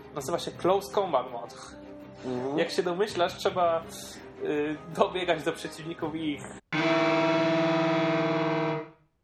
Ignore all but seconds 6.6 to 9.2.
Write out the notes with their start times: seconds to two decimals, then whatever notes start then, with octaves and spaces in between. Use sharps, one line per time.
6.74 D#3 E4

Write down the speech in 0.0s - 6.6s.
Nazywa się Close Combat Mode. Mhm. Jak się domyślasz, trzeba y, dobiegać do przeciwników i ich